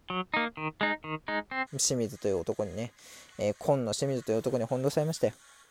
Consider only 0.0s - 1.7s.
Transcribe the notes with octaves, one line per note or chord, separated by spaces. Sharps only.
F#3
A#3 D#4
D#3
G#3 D#4
D#3
G#3 D#4
C4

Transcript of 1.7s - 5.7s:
清水という男にね、えー、今野清水という男に翻弄されましたよ。